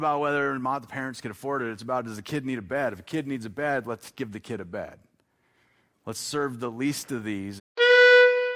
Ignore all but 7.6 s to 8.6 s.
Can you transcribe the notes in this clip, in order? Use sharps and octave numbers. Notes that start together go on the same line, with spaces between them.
B4